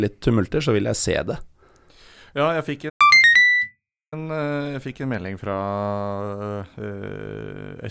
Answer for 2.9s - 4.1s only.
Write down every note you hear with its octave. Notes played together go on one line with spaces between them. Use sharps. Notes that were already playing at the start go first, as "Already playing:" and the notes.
D6
C7
A#6
B6